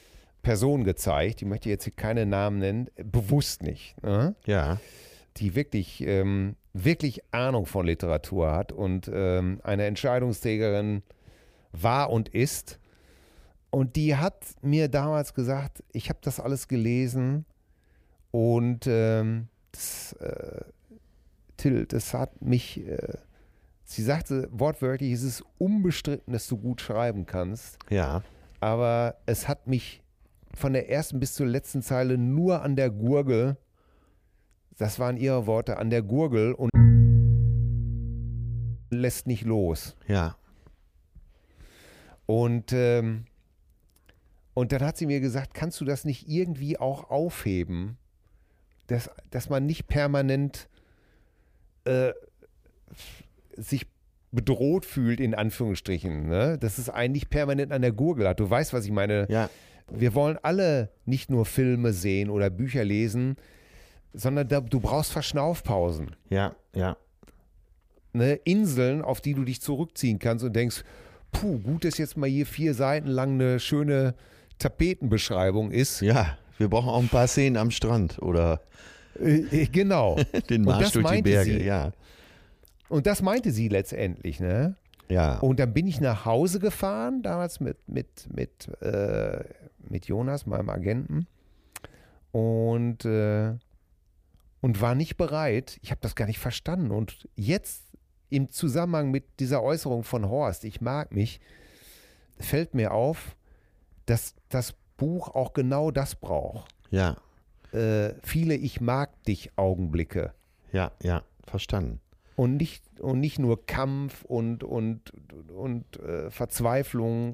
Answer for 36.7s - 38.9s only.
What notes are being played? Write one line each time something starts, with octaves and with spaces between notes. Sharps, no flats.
A1 F2 A#2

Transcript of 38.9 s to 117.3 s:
lässt nicht los. Ja. Und, ähm, und dann hat sie mir gesagt, kannst du das nicht irgendwie auch aufheben, dass, dass man nicht permanent äh, sich bedroht fühlt, in Anführungsstrichen, ne? dass es einen nicht permanent an der Gurgel hat. Du weißt, was ich meine. Ja. Wir wollen alle nicht nur Filme sehen oder Bücher lesen, sondern da, du brauchst Verschnaufpausen. Ja. Ja. Ne? Inseln, auf die du dich zurückziehen kannst und denkst, puh, gut, dass jetzt mal hier vier Seiten lang eine schöne Tapetenbeschreibung ist. Ja. Wir brauchen auch ein paar Szenen am Strand oder Äh, genau. den Und Marsch das durch die Berge. sie. Ja. Und das meinte sie letztendlich, ne? Ja. Und dann bin ich nach Hause gefahren, damals mit, mit, mit, äh, mit Jonas, meinem Agenten. Und, äh, und war nicht bereit. Ich habe das gar nicht verstanden. Und jetzt im Zusammenhang mit dieser Äußerung von Horst, ich mag mich, fällt mir auf, dass das Buch auch genau das braucht. Ja, Äh, viele Ich mag dich Augenblicke. ja, ja, verstanden. Und nicht, und nicht nur Kampf und, und, und äh, Verzweiflung